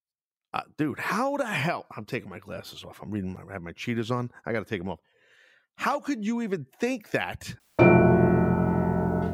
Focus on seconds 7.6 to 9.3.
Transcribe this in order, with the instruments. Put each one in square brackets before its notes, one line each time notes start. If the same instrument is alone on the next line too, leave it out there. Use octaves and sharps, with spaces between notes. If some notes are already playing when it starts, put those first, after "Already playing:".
[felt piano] F1 B1 F4 F#4 E5 D7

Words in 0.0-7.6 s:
Uh, dude, how the hell? I'm taking my glasses off. I'm reading. My, I have my cheetahs on. I got to take them off. How could you even think that?